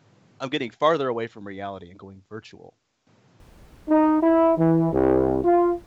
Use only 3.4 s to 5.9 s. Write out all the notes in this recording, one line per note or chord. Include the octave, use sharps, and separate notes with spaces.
D#4
E4
E3
C2
F4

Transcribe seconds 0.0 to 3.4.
I'm getting farther away from reality and going virtual